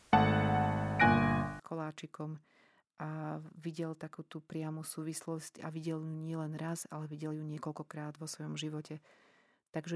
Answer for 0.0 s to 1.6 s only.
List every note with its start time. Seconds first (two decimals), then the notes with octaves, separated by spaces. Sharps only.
0.12 G#1 A3 F#5 A5
1.00 G1 A#2 G#5 F#6 A#6 D7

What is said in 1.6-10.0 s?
koláčikom a videl takú tú priamu súvislosť a videl ju nie len raz, ale videl ju niekoľkokrát vo svojom živote. Takže